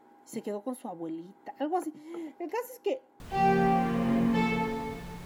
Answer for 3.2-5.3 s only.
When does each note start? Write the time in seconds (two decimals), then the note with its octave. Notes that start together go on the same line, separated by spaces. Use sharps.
3.32 C#3 F3 A#3 G4
4.34 A4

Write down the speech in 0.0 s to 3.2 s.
Se quedó con su abuelita, algo así. El caso es que